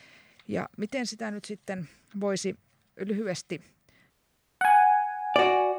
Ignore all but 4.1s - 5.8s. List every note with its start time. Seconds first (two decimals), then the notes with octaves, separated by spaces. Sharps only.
4.61 F#5 G#5
5.36 F#4 D5